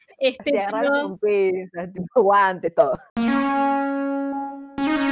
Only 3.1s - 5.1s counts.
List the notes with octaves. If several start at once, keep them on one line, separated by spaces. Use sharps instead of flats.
A#3
C#4
C#4
D#4
C#4